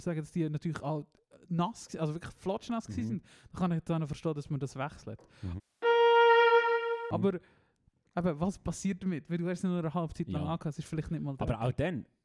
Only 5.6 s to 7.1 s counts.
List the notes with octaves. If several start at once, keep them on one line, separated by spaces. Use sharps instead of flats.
A#4